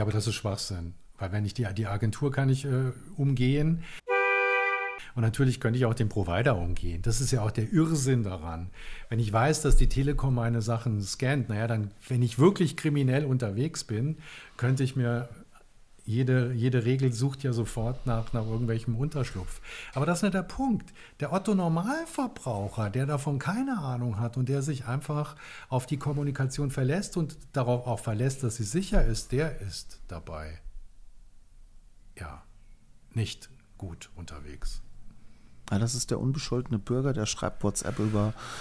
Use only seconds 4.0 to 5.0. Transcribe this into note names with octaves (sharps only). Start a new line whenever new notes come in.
G4 B4